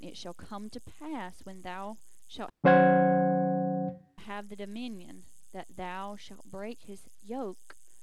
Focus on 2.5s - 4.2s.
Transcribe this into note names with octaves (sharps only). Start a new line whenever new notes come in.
D#3 F#3 C#4 C5 F#5 G#6